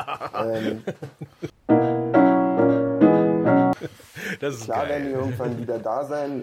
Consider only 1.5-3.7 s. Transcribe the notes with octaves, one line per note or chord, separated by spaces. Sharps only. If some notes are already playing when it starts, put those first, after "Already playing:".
B2 A#3 E4
F#3 C#4 E4
A#2 A#3 C#4
E3 G#3 B3
B2 F#3 C#4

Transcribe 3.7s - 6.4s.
das ist klar geil. werden die irgendwann wieder da sein.